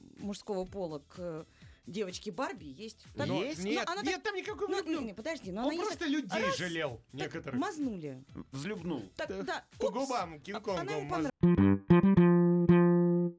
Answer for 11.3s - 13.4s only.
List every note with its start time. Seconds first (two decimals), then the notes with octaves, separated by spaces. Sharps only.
11.43 F3
11.58 G2
11.90 F3
12.03 G3
12.17 F3
12.69 F3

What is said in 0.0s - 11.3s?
мужского пола к э, девочке Барби есть. Так- Но- Есть? Ну, Нет, она нет, так- там никакой Ну, не, не, подожди, но Он она есть просто так- людей раз, жалел некоторых. Мазнули. Взлюбнул. Так, Да, да, по упс, губам а- Кинг-Конгом Она ему мазнули.